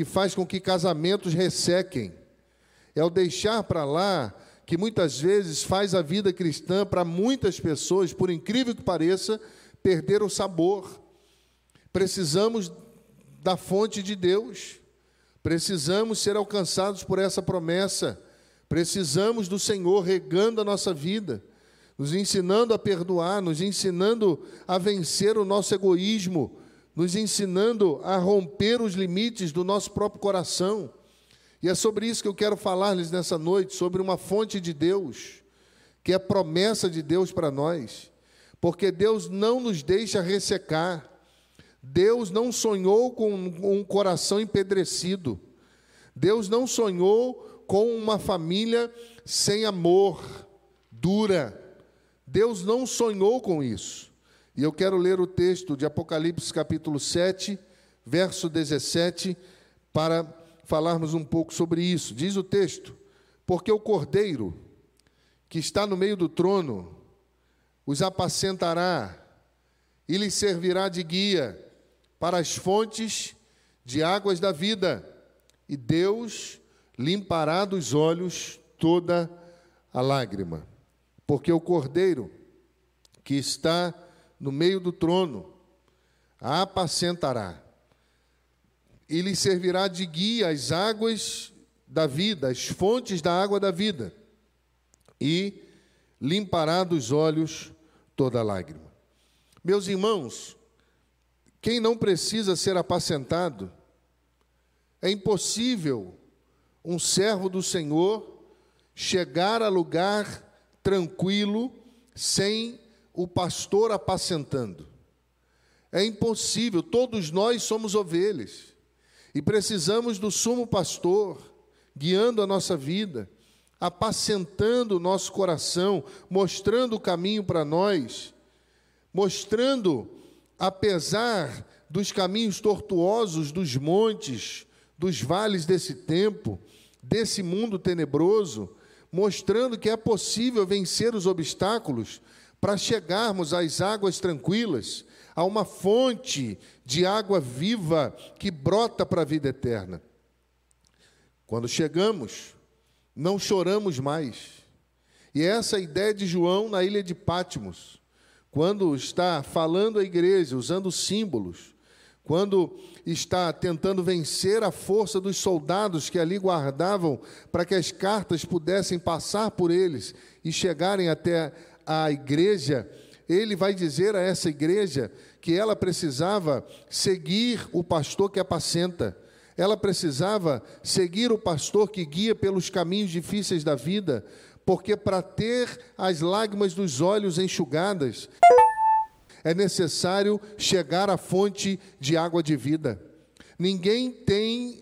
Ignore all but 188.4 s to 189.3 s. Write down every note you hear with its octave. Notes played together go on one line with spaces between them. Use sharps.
F5
B4
A5